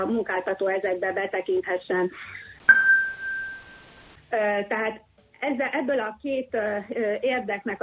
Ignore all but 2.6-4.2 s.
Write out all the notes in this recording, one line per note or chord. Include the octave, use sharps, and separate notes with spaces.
G6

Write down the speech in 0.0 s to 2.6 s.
munkáltató ezekbe betekinthessen.